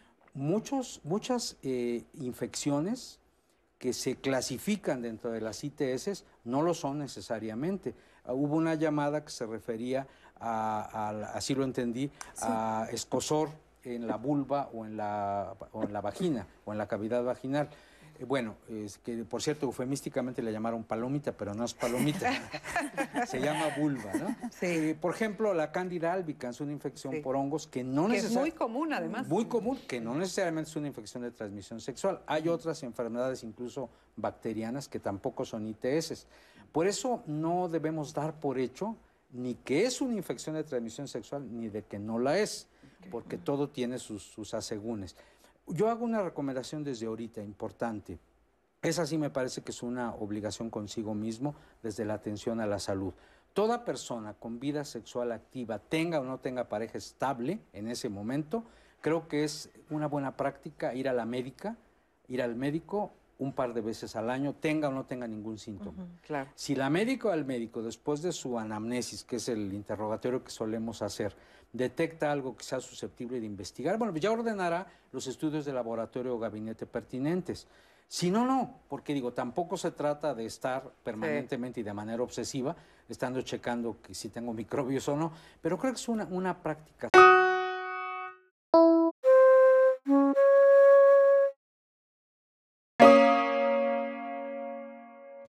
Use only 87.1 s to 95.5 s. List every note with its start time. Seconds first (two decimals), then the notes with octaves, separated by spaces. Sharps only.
87.14 F#4 D#6
88.74 E4
89.24 C5
90.07 C#4
90.35 C#5
93.00 A#3 C#4 D#6